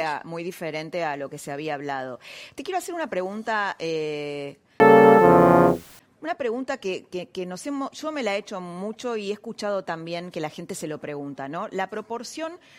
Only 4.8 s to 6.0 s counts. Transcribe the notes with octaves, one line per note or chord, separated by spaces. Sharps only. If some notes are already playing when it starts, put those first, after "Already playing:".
Already playing: C#3 G3 A#3 A4
E2 C#3 F3